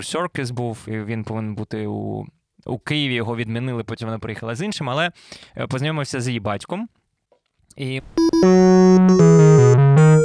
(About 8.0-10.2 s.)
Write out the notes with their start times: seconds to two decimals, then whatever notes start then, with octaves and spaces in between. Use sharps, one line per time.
8.18 E4
8.32 E4
8.42 F#3 F#4
9.09 F#4
9.19 E3 G#4
9.39 D#3
9.58 B2
9.78 C#3
9.96 D#3 A#4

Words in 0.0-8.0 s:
Circus був, і він повинен бути у, у Києві. Його відмінили, потім вона приїхала з іншим, але е, познайомився з її батьком. І